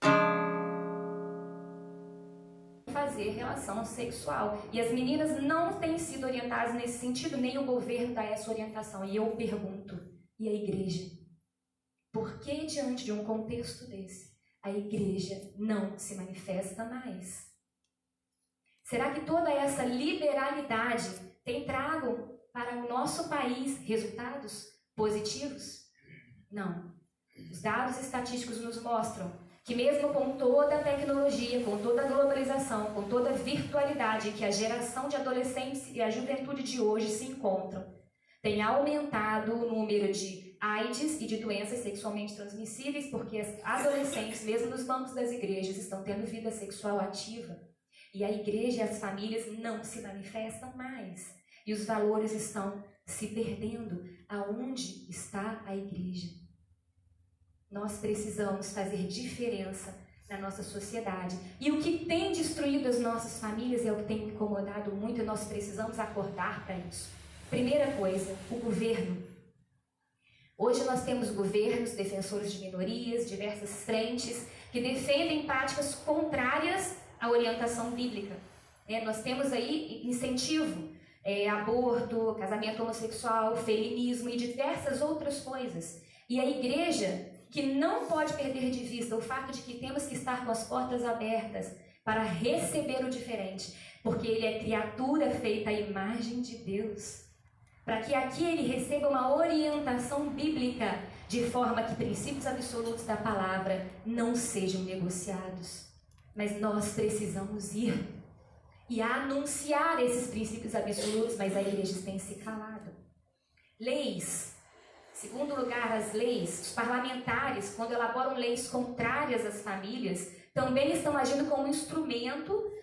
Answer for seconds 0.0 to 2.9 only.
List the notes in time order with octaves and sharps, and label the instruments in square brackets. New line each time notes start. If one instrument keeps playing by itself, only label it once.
[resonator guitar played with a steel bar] C#3 F3 G#3 D4